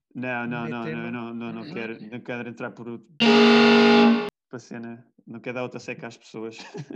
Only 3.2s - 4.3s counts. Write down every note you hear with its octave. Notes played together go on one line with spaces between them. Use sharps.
A#3 G#4